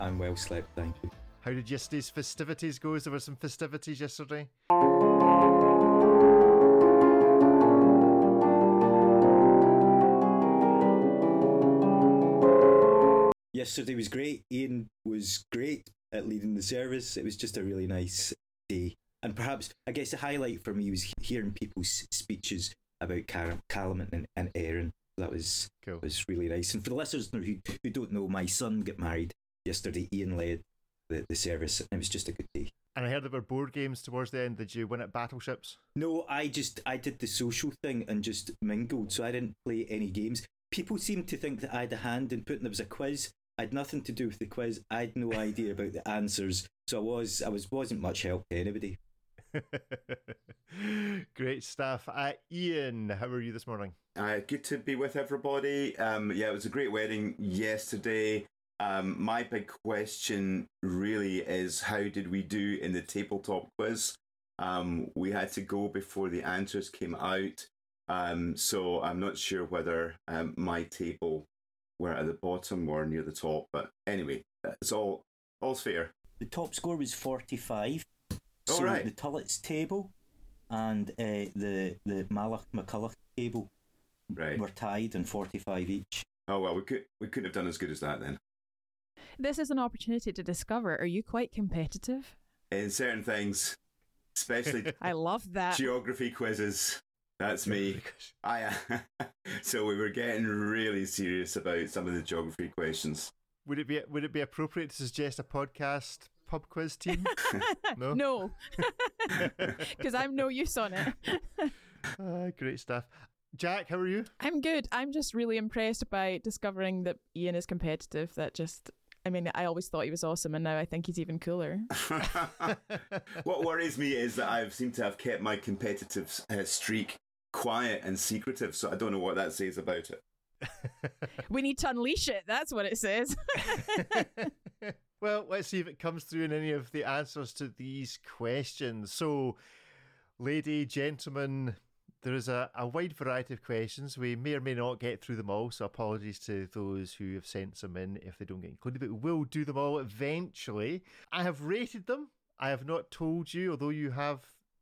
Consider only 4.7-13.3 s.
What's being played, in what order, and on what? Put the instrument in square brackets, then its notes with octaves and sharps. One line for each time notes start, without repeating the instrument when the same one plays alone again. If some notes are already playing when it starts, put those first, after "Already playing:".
Already playing: [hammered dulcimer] F3 A4
C#3
G#3
F3
C#3
G#3
G#3
A3 G4
C#3
E3 F#4
C#3
E3 F4
C#3 F4
C#3 E4
C#3 D4
A#2 C#4
G3
A#2
G3
G3 D4
G3
A#2 D4
G3
C3 D#4
C3
C3 E4
G3
C3 F#4
G3 G#4
E3 A#4
G3 A#4
G3 B4
C#3
E3
C#3
C#3
G3
C#3
E3
C#3 C5
C#3
A3
C#3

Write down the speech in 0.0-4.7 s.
I'm well slept, thank you. How did yesterday's festivities go? There were some festivities yesterday.